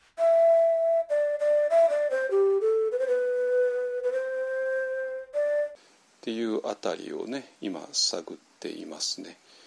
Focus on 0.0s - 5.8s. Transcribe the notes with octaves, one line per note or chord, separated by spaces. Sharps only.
E5
D5
D5
E5
D5
C5
G4
A4
B4
C5
B4
B4
C5
D5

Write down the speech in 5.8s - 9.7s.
っていうあたりをね今探っていますね、